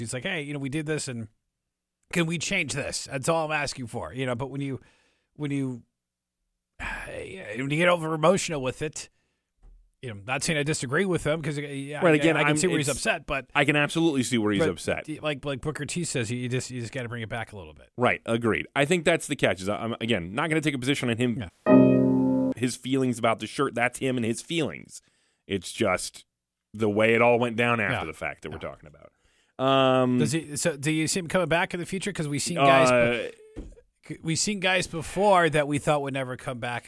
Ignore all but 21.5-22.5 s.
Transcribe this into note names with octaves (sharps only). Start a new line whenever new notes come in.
F2 C3 G3 C4 D#5